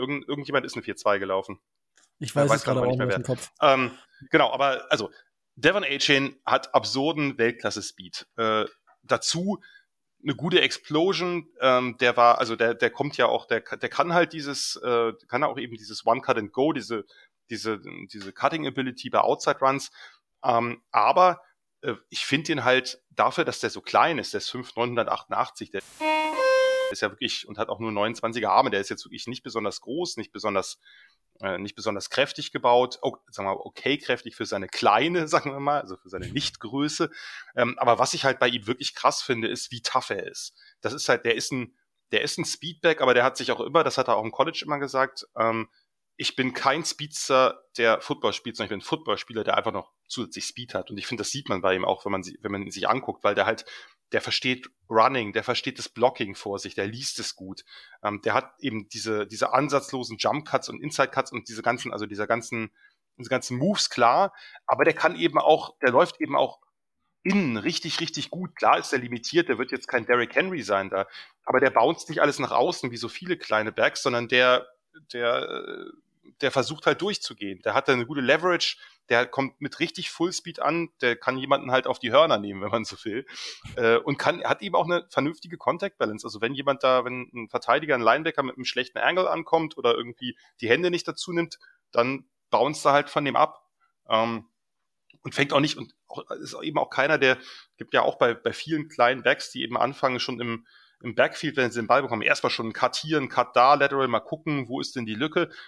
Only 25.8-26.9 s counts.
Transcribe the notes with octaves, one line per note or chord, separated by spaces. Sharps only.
D#4
C5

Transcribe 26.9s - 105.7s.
ist ja wirklich und hat auch nur 29er Arme, der ist jetzt wirklich nicht besonders groß, nicht besonders äh, nicht besonders kräftig gebaut, oh, sagen wir mal, okay kräftig für seine kleine, sagen wir mal, also für seine Nichtgröße. Ähm, aber was ich halt bei ihm wirklich krass finde, ist, wie tough er ist. Das ist halt, der ist ein, der ist ein Speedback, aber der hat sich auch immer, das hat er auch im College immer gesagt, ähm, ich bin kein Speedster, der Football spielt, sondern ich bin ein Footballspieler, der einfach noch zusätzlich Speed hat. Und ich finde, das sieht man bei ihm auch, wenn man, sie, wenn man ihn sich anguckt, weil der halt der versteht Running, der versteht das Blocking vor sich, der liest es gut. Ähm, der hat eben diese, diese ansatzlosen Jump Cuts und Inside Cuts und diese ganzen, also dieser ganzen, diese ganzen Moves klar. Aber der kann eben auch, der läuft eben auch innen richtig, richtig gut. Klar ist der limitiert, der wird jetzt kein Derrick Henry sein da. Aber der bounced nicht alles nach außen wie so viele kleine Backs, sondern der, der, äh, der versucht halt durchzugehen. Der hat eine gute Leverage, der kommt mit richtig Fullspeed an, der kann jemanden halt auf die Hörner nehmen, wenn man so will. Äh, und kann, hat eben auch eine vernünftige Contact Balance. Also wenn jemand da, wenn ein Verteidiger, ein Linebacker mit einem schlechten Angle ankommt oder irgendwie die Hände nicht dazu nimmt, dann bounce er halt von dem ab. Ähm, und fängt auch nicht, und auch, ist eben auch keiner, der gibt ja auch bei, bei vielen kleinen Backs, die eben anfangen, schon im, im Backfield, wenn sie den Ball bekommen, erstmal schon ein Cut hier, ein Cut da, Lateral, mal gucken, wo ist denn die Lücke.